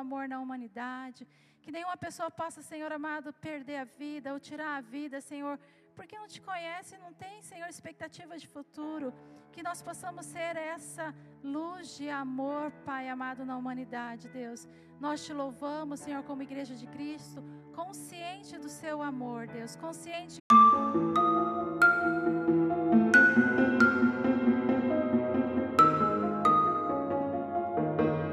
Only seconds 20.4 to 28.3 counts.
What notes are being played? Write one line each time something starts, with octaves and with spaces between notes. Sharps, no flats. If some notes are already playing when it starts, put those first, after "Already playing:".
A3 D6
C#4
E3
F4 D#6
F4
F4
F4 F6
E3
E3
E3
F4
A3
C4 F#6
B2
C4
B2 F6
B2
C4
B2
C4
D#4
B2
C4
C4
D#3 E6
G#3
F4
D#3 D#6
F4
C#4
C#4
F4
F4
D#3
D#3